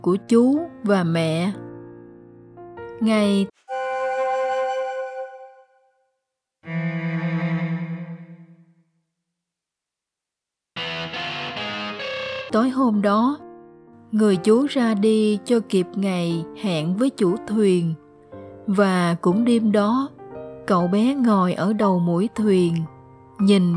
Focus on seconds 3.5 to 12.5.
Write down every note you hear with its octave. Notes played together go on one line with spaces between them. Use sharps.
C5 G5 F#6
E3 F3
E3 B3
B3 F4
G#3 D#4
C5 C#5